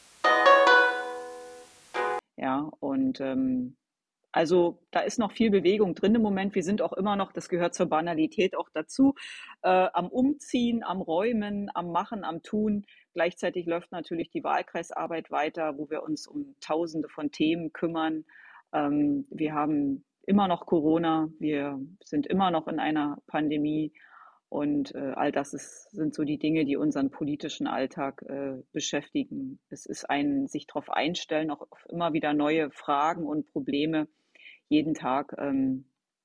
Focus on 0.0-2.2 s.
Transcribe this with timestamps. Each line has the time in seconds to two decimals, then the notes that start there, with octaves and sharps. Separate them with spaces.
0.24 E3 G#3 B3 D#5
0.46 C#5
0.67 B4
1.94 B2 G#3 B3